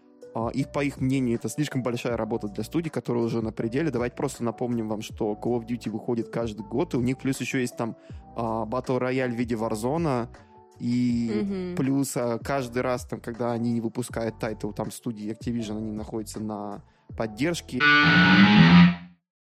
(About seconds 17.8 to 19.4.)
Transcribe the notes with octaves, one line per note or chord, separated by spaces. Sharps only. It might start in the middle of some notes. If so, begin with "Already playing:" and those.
Already playing: D3
E2
F2
F#2
G2
G#2
E2
F2